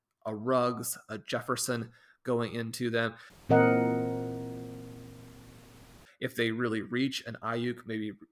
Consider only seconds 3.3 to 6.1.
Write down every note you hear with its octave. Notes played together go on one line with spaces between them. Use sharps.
A#2 E3 C4 A#4 D#5 F#5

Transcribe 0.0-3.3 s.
a Ruggs, a Jefferson going into them.